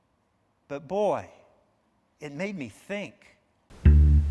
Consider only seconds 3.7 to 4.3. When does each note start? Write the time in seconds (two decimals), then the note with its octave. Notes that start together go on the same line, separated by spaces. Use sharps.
3.85 D2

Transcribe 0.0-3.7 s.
But boy, it made me think